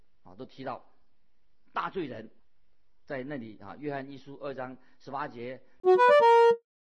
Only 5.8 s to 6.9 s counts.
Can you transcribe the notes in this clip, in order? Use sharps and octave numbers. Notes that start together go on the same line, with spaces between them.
F#4
B4
D5
A#4